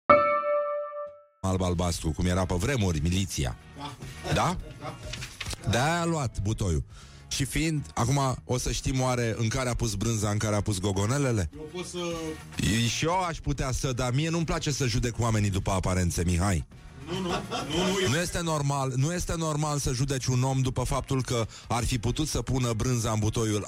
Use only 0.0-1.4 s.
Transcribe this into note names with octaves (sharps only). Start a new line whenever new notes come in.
D5 D6 E6 C#7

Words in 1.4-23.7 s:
alb-albastru Cum era pe vremuri, miliția Da? De-aia a luat butoiul și fiind, acum o să știm oare în care a pus brânza, în care a pus gogonelele? eu pot să... E- Și eu aș putea să, dar mie nu-mi place să judec oamenii după aparențe, Mihai. Nu, nu, nu, nu, eu... Nu este normal, nu este normal să judeci un om după faptul că ar fi putut să pună brânza în butoiul